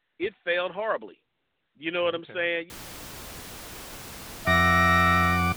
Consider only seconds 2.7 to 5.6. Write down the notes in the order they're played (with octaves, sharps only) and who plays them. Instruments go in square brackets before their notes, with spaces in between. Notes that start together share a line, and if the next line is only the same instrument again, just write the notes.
[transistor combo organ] F2 F#5 D6 [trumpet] E5 [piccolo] A#6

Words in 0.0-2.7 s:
It failed horribly. You know what I'm saying?